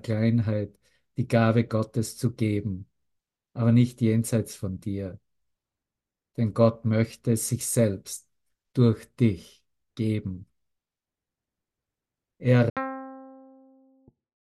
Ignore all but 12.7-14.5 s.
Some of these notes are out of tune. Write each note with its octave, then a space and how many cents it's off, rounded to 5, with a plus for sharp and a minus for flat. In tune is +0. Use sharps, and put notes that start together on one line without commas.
C4 +20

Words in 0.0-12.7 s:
Kleinheit, die Gabe Gottes zu geben, aber nicht jenseits von dir. Denn Gott möchte sich selbst durch dich geben. Er